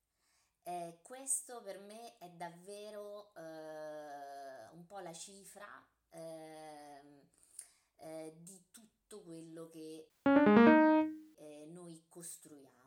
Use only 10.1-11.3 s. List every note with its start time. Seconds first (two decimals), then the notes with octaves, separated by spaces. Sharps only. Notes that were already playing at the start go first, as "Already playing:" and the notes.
10.26 C#4
10.36 D4
10.46 G#3
10.56 A#3
10.67 D#4